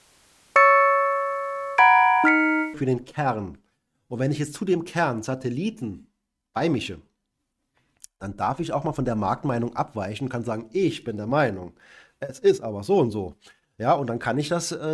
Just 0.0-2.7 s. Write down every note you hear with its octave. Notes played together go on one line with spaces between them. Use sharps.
C#5 C#6 E6 A6 C#7
F#5 A#5 B5 G#6 D7
D#4 F6 B6 C#7